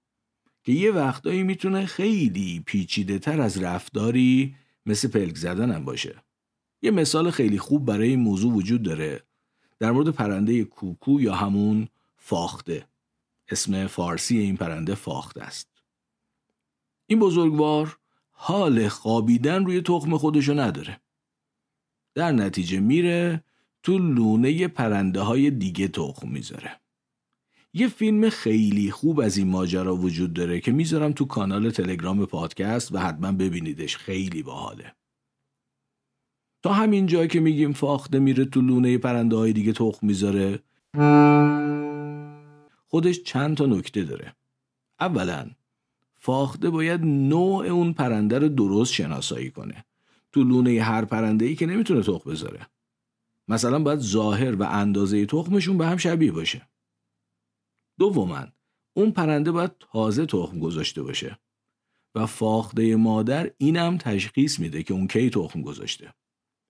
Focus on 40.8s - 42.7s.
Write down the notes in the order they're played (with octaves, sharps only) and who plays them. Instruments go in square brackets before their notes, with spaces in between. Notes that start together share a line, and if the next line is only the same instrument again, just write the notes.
[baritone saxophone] D3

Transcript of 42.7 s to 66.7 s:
خودش چند تا نکته داره. اولا فاخته باید نوع اون پرنده رو درست شناسایی کنه. تو لونه هر پرنده ای که نمی‌تونه تخم بذاره. مثلا باید ظاهر و اندازه تخمشون به هم شبیه باشه. دوما اون پرنده باید تازه تخم گذاشته باشه. و فاخته مادر اینم تشخیص میده که اون کی تخم گذاشته.